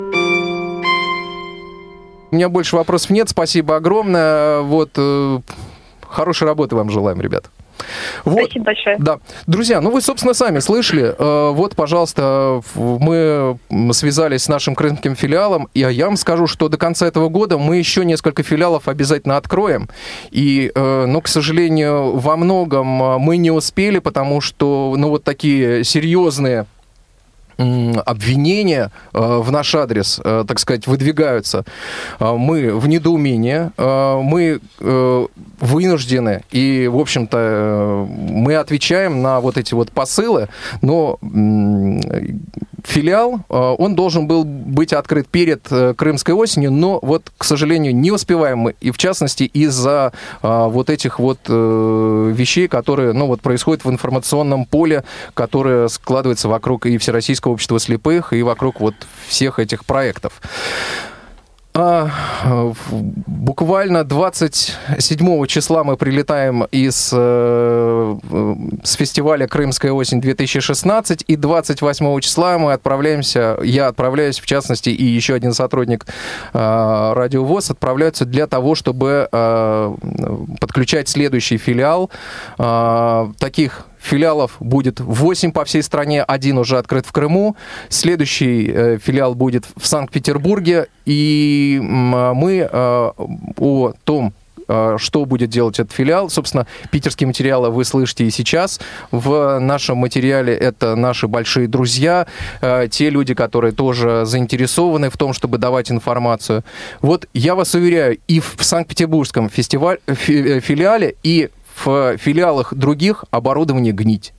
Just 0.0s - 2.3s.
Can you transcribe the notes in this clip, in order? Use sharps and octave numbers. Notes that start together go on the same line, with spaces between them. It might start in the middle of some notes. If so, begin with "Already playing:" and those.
Already playing: G3
F3 D6
C6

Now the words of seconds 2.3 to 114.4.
У меня больше вопросов нет. Спасибо огромное. Вот э, хорошей работы вам желаем, ребят. Вот, Спасибо большое. Да. Друзья, ну вы, собственно, сами слышали. Э, вот, пожалуйста, мы связались с нашим крымским филиалом, и я вам скажу, что до конца этого года мы еще несколько филиалов обязательно откроем. И, э, ну, к сожалению, во многом мы не успели, потому что, ну, вот такие серьезные обвинения э, в наш адрес, э, так сказать, выдвигаются, э, мы в недоумении, мы вынуждены, и, в общем-то, мы отвечаем на вот эти вот посылы, но филиал, он должен был быть открыт перед Крымской осенью, но вот, к сожалению, не успеваем мы, и в частности из-за вот этих вот вещей, которые, ну, вот происходят в информационном поле, которое складывается вокруг и Всероссийского общества слепых и вокруг вот всех этих проектов. А, буквально 27 числа мы прилетаем из, э, с фестиваля «Крымская осень-2016», и 28 числа мы отправляемся, я отправляюсь, в частности, и еще один сотрудник э, Радио отправляются для того, чтобы э, подключать следующий филиал. Э, таких Филиалов будет 8 по всей стране, один уже открыт в Крыму. Следующий э, филиал будет в Санкт-Петербурге. И мы э, о том, э, что будет делать этот филиал. Собственно, питерские материалы вы слышите и сейчас. В нашем материале это наши большие друзья, те люди, которые тоже заинтересованы в том, чтобы давать информацию. Вот я вас уверяю, и в Санкт-Петербургском фестивале, филиале, и в филиалах других оборудование гнить